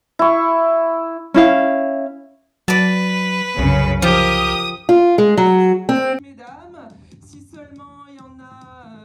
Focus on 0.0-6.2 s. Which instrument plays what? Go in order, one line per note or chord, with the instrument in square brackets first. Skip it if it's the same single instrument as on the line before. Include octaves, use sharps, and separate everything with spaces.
[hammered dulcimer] E4 C#6
[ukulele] C#4 E4 F5
[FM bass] F#3 [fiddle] B4 [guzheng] D5 A5
[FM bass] C2 [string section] F#2 C#3
[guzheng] F3 [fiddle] G4 A#4 [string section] D#6
[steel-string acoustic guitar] F4
G#3
F#3
C4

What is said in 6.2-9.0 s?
mesdames, si seulement il y en a